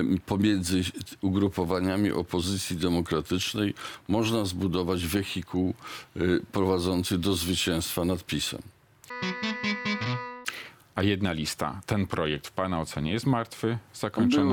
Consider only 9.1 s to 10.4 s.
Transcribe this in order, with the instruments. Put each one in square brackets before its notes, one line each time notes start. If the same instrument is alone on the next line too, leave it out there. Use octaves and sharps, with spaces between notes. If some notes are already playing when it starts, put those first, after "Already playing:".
Already playing: [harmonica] B3
[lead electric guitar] F#3
A3
G#3
G#3
A2
B2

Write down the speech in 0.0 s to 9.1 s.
pomiędzy ugrupowaniami opozycji demokratycznej można zbudować wehikuł yy, prowadzący do zwycięstwa nad PiSem.